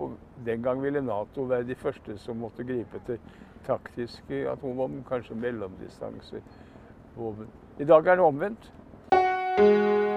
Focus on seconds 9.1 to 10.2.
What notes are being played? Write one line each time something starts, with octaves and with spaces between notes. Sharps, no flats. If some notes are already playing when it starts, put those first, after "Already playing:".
F#4
G#3